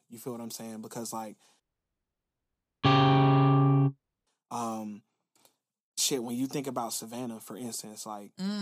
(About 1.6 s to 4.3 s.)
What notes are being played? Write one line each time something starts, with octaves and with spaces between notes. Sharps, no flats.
C#3 G4